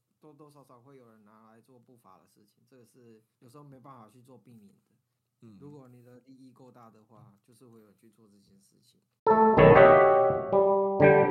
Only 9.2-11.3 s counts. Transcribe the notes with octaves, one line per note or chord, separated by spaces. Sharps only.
A3 A4
B1 D#3 B3 A4 C#5 A5
F#4 G4 C#5 D#5 E5 F#5
G3
D3 G3 G5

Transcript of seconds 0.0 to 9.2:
多多少少会有人拿来做不法的事情，这个是有时候没办法去做避免的。嗯，如果你的利益够大的话，就是会有人去做这件事情。